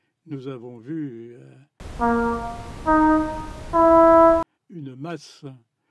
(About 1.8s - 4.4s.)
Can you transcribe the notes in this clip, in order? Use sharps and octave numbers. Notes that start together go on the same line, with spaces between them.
A#3
D#4
E4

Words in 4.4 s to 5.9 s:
une masse